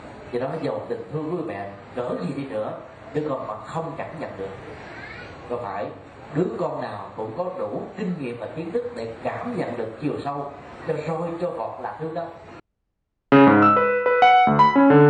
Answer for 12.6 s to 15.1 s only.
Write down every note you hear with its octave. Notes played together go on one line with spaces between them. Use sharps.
C#3
G#2
E6
B4
B4
F#5
D2
B5
C#4
D3